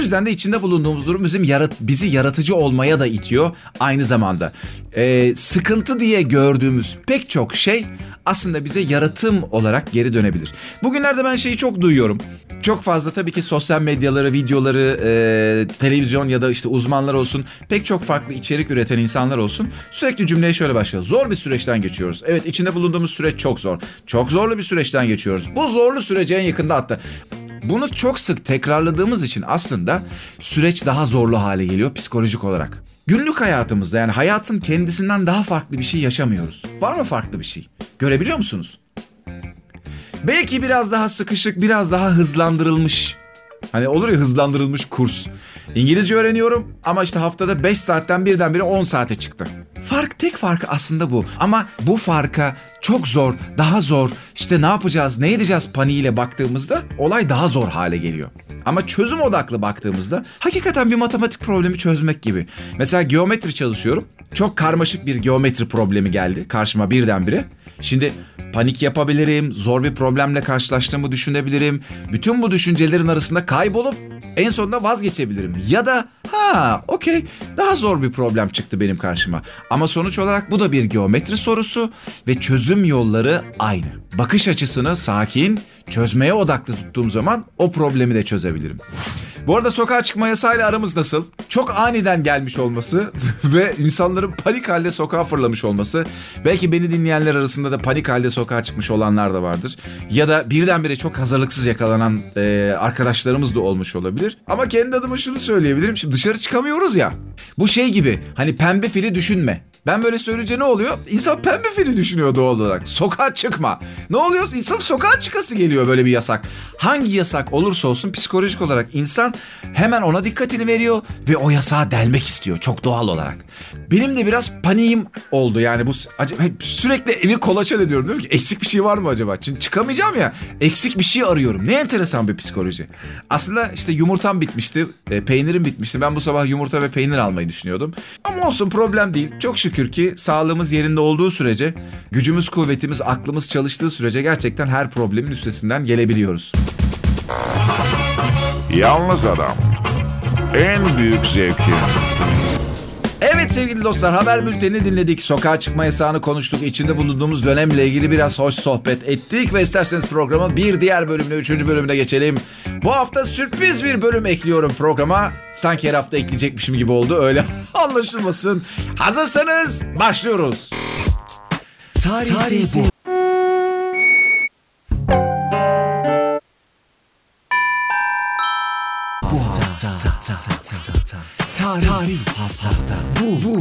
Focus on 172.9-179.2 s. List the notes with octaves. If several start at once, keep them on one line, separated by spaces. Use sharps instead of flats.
F#4
C#7
G#2 C#3
F#2 D3 C5 F#5 G5
G3 G#3
D4 A4
B5 A6 D7
G#5 A#5 G6
E6 G7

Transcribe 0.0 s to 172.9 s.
yüzden de içinde bulunduğumuz durum bizim yarat bizi yaratıcı olmaya da itiyor aynı zamanda. Ee, sıkıntı diye gördüğümüz pek çok şey aslında bize yaratım olarak geri dönebilir. Bugünlerde ben şeyi çok duyuyorum. Çok fazla tabii ki sosyal medyaları, videoları, e, televizyon ya da işte uzmanlar olsun, pek çok farklı içerik üreten insanlar olsun. Sürekli cümleye şöyle başlıyor. Zor bir süreçten geçiyoruz. Evet içinde bulunduğumuz süreç çok zor. Çok zorlu bir süreçten geçiyoruz. Bu zorlu sürece en yakında hatta bunu çok sık tekrarladığımız için aslında süreç daha zorlu hale geliyor psikolojik olarak. Günlük hayatımızda yani hayatın kendisinden daha farklı bir şey yaşamıyoruz. Var mı farklı bir şey? Görebiliyor musunuz? Belki biraz daha sıkışık, biraz daha hızlandırılmış. Hani olur ya hızlandırılmış kurs. İngilizce öğreniyorum ama işte haftada 5 saatten birdenbire 10 saate çıktı. Fark tek farkı aslında bu. Ama bu farka çok zor, daha zor, işte ne yapacağız, ne edeceğiz paniğiyle baktığımızda olay daha zor hale geliyor. Ama çözüm odaklı baktığımızda hakikaten bir matematik problemi çözmek gibi. Mesela geometri çalışıyorum. Çok karmaşık bir geometri problemi geldi karşıma birdenbire. Şimdi panik yapabilirim, zor bir problemle karşılaştığımı düşünebilirim. Bütün bu düşüncelerin arasında kaybolup en sonunda vazgeçebilirim. Ya da ha okey daha zor bir problem çıktı benim karşıma. Ama sonuç olarak bu da bir geometri sorusu ve çözüm yolları aynı. Bakış açısını sakin, çözmeye odaklı tuttuğum zaman o problemi de çözebilirim. Bu arada sokağa çıkma yasayla aramız nasıl? Çok aniden gelmiş olması ve insanların panik halde sokağa fırlamış olması. Belki beni dinleyenler arasında da panik halde sokağa çıkmış olanlar da vardır. Ya da birdenbire çok hazırlıksız yakalanan e, arkadaşlarımız da olmuş olabilir. Ama kendi adıma şunu söyleyebilirim. Şimdi dışarı çıkamıyoruz ya. Bu şey gibi hani pembe fili düşünme. Ben böyle söyleyince ne oluyor? İnsan pembe fili düşünüyor doğal olarak. Sokağa çıkma. Ne oluyor? İnsan sokağa çıkası geliyor böyle bir yasak. Hangi yasak olursa olsun psikolojik olarak insan hemen ona dikkatini veriyor ve o yasağı delmek istiyor çok doğal olarak. Benim de biraz paniğim oldu yani bu acaba sürekli evi kolaçan ediyorum diyorum ki eksik bir şey var mı acaba? Çünkü çıkamayacağım ya eksik bir şey arıyorum. Ne enteresan bir psikoloji. Aslında işte yumurtam bitmişti, e, peynirim bitmişti. Ben bu sabah yumurta ve peynir almayı düşünüyordum. Ama olsun problem değil. Çok şükür ki sağlığımız yerinde olduğu sürece, gücümüz, kuvvetimiz, aklımız çalıştığı sürece gerçekten her problemin üstesinden gelebiliyoruz. Yalnız Adam. En büyük zevki. Evet sevgili dostlar haber bültenini dinledik. Sokağa çıkma yasağını konuştuk. İçinde bulunduğumuz dönemle ilgili biraz hoş sohbet ettik. Ve isterseniz programın bir diğer bölümüne, üçüncü bölümüne geçelim. Bu hafta sürpriz bir bölüm ekliyorum programa. Sanki her hafta ekleyecekmişim gibi oldu. Öyle anlaşılmasın. Hazırsanız başlıyoruz. Tarihte,